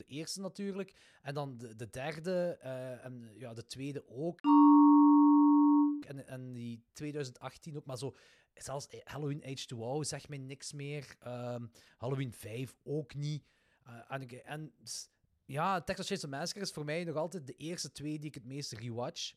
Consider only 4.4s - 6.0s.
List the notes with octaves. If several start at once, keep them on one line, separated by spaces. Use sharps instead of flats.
D4 A#5 C#6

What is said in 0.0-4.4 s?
eerste natuurlijk. En dan de, de derde, eh, en ja, de tweede ook.